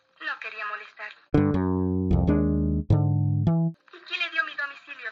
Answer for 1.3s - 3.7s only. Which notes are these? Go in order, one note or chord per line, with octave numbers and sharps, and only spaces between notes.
G2 D3
F#2
C2 F2
D#2 G#3 D4
G#2 D3
E3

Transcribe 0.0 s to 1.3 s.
No quería molestar.